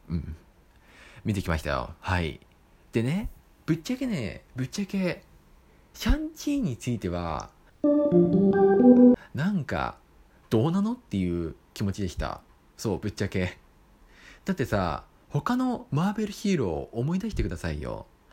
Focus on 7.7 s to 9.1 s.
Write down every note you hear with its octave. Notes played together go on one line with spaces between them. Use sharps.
D4
F3
G3
G4
B3
B3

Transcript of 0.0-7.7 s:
うん。見てきましたよ。はい。でね、ぶっちゃけね、ぶっちゃけ、シャンチーについては、